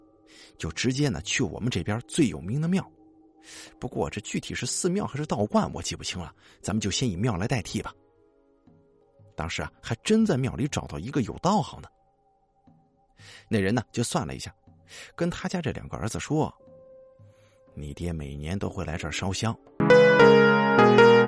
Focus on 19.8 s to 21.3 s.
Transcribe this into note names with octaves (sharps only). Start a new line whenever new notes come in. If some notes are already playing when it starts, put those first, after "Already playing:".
Already playing: C#3 E3 G#3
B4
C#3 G#3 A#4
B2 G#3 G#4
A#4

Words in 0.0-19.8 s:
就直接呢去我们这边最有名的庙。不过这具体是寺庙还是道观，我记不清了。咱们就先以庙来代替吧。当时啊，还真在庙里找到一个有道行的。那人呢，就算了一下，跟他家这两个儿子说。你爹每年都会来这儿烧香，